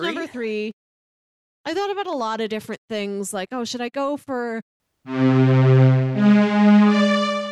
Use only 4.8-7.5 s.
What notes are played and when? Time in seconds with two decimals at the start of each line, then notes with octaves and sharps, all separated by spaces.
5.05 C3
6.13 G#3
6.85 D5